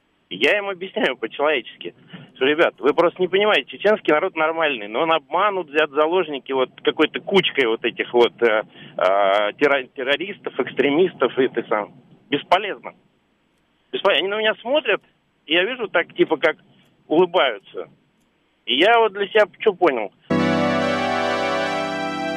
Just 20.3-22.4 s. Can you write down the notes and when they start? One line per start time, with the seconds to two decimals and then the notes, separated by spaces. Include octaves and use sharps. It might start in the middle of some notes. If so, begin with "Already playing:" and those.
Already playing: G2 E3 B3 C#5 E5
20.39 D5 F#5
20.81 E5 G5
21.24 D5 F#5
21.66 E5 G5